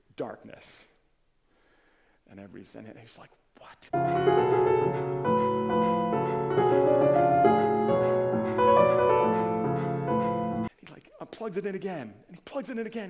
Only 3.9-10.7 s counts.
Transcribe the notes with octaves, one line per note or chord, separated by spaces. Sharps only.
C#3 F3 F4
F4
F#4
G#4
B2 F#3 A4
G#4
A4
C#3 F#3
A2 F#3 B4
A2 F3 B4
C#3 F#3 A4
F#4
B2 F#3 G#4
C#4
D4
C#3 F3 D4
F4
F4
A2 F#3 G#4
B2 F#3 C#5
A2 F#3
B4
C#5
B2 F#3 D5
B4
A4
A2 F3
C#3 F3
A2 F3 B4
A2